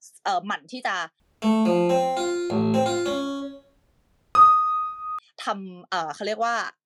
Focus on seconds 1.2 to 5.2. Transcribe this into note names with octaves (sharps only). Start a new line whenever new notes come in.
A3
F3
C4
F4
A1
C4
F4
C#4
D#6